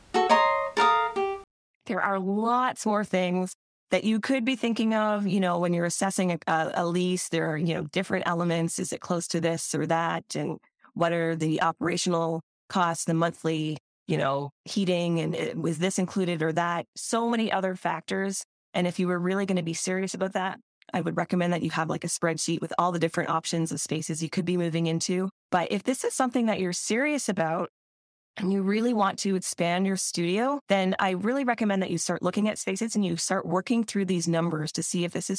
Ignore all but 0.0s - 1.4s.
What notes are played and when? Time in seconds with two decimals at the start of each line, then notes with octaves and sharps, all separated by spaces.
0.14 F#4 A4
0.29 C#5 D#5 A#5 C6
0.77 A4 A#4 F5 D#6
1.16 G4